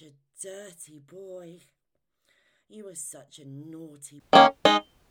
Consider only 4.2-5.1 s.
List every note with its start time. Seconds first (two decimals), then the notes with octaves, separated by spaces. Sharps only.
4.33 D#3 A#3 C#4
4.65 G#3 D#4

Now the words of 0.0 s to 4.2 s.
a dirty boy. You are such a naughty